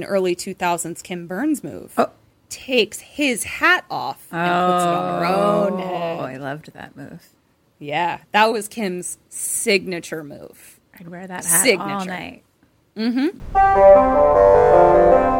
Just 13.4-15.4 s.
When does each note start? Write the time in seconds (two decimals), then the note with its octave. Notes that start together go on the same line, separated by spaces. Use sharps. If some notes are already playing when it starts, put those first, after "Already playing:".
13.56 G4
13.75 G3
13.95 C4
14.14 D3
14.34 G2
14.53 D3
14.72 F3
14.92 G2
15.11 C4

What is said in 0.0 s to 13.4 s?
early 2000s Kim Burns move. Oh. Takes his hat off and puts it on her own head. Oh, I loved that move. Yeah, that was Kim's signature move. I'd wear that hat all night. Mm-hmm.